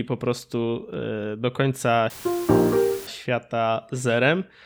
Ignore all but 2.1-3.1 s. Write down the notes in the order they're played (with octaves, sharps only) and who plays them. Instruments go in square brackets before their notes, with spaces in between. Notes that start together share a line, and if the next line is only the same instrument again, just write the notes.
[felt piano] F4
A#1 A#2 D#4 G4
G4 A#4